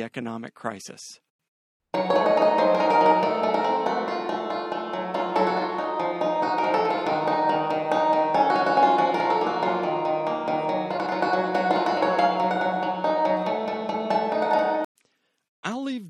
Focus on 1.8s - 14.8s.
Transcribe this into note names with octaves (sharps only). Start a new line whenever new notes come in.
F#3 C#5
C#5
A3
D#5
D#4 D#5
F#3 C5
A#4
D#4
A#4
F#3 A#4
A3 A4
A3
A#4
C4
A3 F#4
F4
A3
F4
A3
F#3
F#3 F4
F#3 A4
F#4
F4
D#4
F3
D#4
D#4 F#4
A#4
F3
A4
F3
F4
D#3 F#4
D#4
D#3
D#3
D#4
D#3
C#4 A4
F#4
C#4
F#4
C#4
F4
F3 F#4
A#4
F3
A4
A#3
F#4
F#3 F4
D#3
D#3
A#3
D#3
F#3
F#3 F4
F#4
F#3 F4
F#4
F#3
F#3 F#4
F4
A3
F#4
F#3
C#5
F#3 F5
F#3
F#5
F#3
F#3
D#4
F#3
A3
A3
A3
A3 A5
D#4
F#5
D#4 A5
F#5